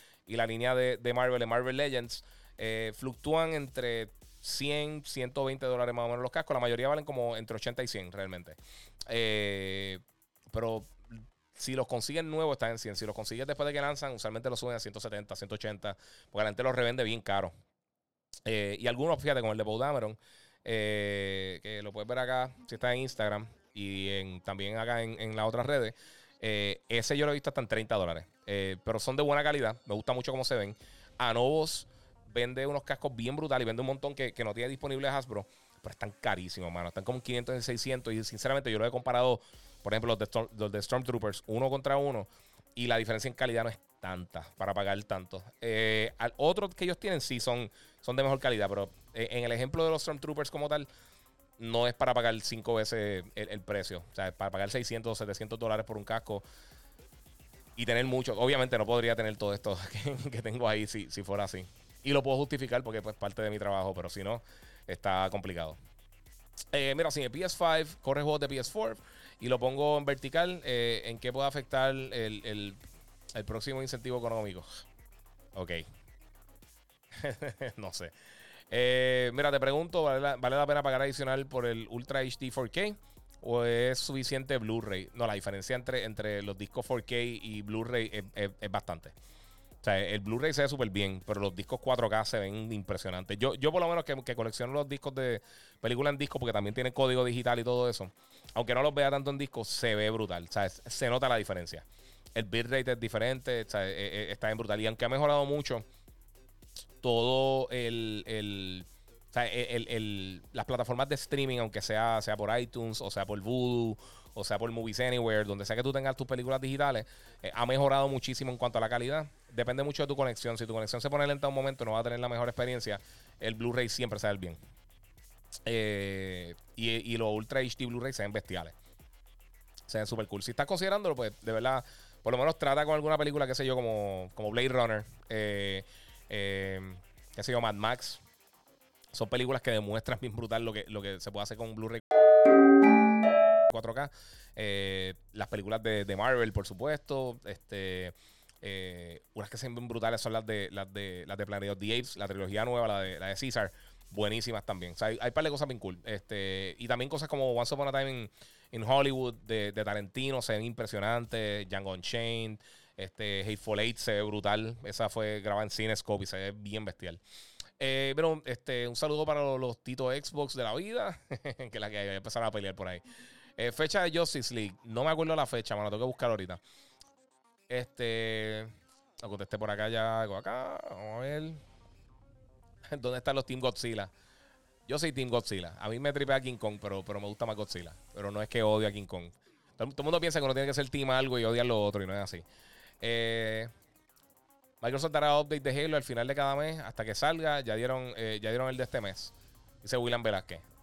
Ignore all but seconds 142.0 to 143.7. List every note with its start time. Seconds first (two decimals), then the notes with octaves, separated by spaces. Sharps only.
142.11 A4 D#5 F#5
142.45 C#4 G4
142.82 A3 G#5 B6 D7
143.23 D5 E5